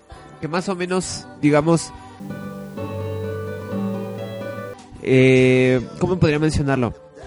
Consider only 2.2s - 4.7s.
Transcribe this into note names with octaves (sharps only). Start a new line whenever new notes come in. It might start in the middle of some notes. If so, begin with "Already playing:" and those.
Already playing: D2 D3 G3
B4 D5
G2 D3 A3 A4 C#5
A4 C#5
B4 D5
B4 D5
B4
A2 G3 A4 C#5
G4 B4
C#5 E5
B4 D5
D5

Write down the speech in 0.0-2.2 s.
que más o menos, digamos,